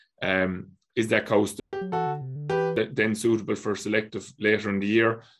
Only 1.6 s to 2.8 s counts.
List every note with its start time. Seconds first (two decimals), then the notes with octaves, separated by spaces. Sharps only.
1.73 G4
1.81 F#3
1.92 E3 F#4 A4
2.06 D3
2.21 C3
2.36 D3
2.50 E3 G4 B4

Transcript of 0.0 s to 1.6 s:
Um, is that cow